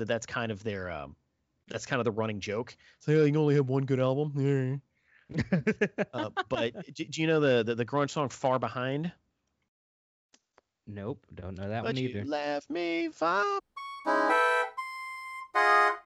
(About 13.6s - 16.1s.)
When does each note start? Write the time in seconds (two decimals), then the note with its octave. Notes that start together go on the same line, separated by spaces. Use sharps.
13.77 C#6
14.06 G#3 C#4 D#4 E4
14.29 A4 B4 E5 G5
14.78 C6
15.55 F4 G#4 D#5 F#5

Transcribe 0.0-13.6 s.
that that's kind of their um, that's kind of the running joke. So yeah, you can only have one good album. Yeah. Uh, but do, do you know the, the the grunge song "Far Behind"? Nope. Don't know that but one you either. left me far